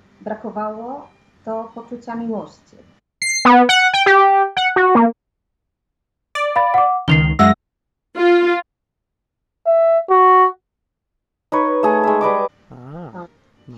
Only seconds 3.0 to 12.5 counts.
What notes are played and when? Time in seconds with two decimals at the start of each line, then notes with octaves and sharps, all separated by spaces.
3.22 C7
3.45 B3
3.69 F#5
3.94 G5
4.06 G4
4.57 F#5
4.76 F#4
4.95 A#3
6.35 D5
6.56 F5 B5 A6
6.74 F#5 D6
7.08 C#2 D#3 C7 F7 G7
7.39 F#2 G#3 E5 F#5 E6 A#6
8.17 F4
9.66 E5
10.10 F#4
11.52 D#4 B4 C#5
11.83 A3 G#4
12.03 G#3 E5
12.21 G3 B4 D#5 D6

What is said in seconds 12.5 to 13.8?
A, A, no.